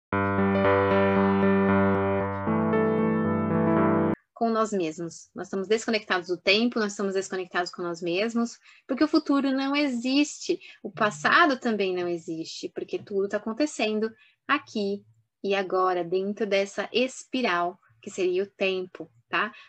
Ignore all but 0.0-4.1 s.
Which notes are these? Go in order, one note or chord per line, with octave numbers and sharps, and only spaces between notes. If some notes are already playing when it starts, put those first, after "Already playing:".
G2
G3
D5
G2 B4
G3
G2
G3
G2
G3
G2
E3 A3
G2 A4
E3 A3
G2
E3 A3
E4
G2 G4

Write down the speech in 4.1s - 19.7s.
com nós mesmos. Nós estamos desconectados do tempo, nós estamos desconectados com nós mesmos, porque o futuro não existe, o passado também não existe, porque tudo está acontecendo aqui e agora, dentro dessa espiral que seria o tempo, tá?